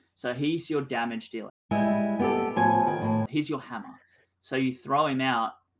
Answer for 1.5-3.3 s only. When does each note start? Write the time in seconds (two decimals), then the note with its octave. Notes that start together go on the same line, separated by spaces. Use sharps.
1.71 G3 G#3 E4
2.19 B3 G4 A4
2.56 A2 F3 B3 G#5
2.87 D#3
3.02 A2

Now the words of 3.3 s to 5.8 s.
He's your hammer. So you throw him out